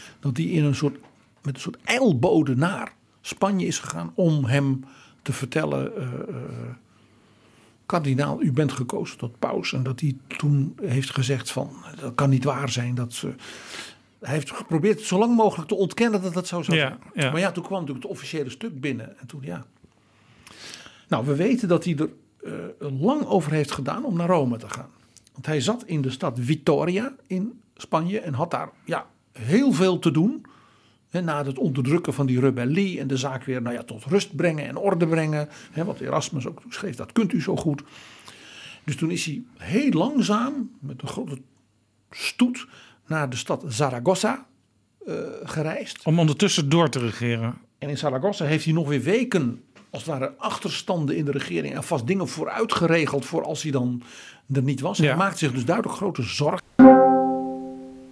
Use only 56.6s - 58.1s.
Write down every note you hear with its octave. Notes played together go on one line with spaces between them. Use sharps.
C4